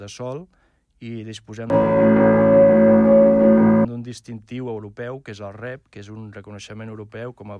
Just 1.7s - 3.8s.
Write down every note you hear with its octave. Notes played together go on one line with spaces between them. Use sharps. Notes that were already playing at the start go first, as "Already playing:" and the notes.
Already playing: A1 C#4
F#3
A2
A1
C#4
F#3
A2
A1
C#4
F#3
A2
A1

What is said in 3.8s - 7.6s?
d'un distintiu europeu, que és el REP, que és un reconeixement europeu com a